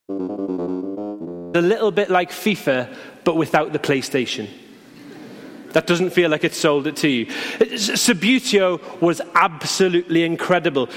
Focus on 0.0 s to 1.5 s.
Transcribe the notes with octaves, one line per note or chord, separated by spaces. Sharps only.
G2
F#2
G#2
G2
F#2
F2
F#2
G2
G#2
E2
F2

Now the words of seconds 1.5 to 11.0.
a little bit like FIFA, but without the PlayStation. That doesn't feel like it sold it to you. Subbuteo was absolutely incredible.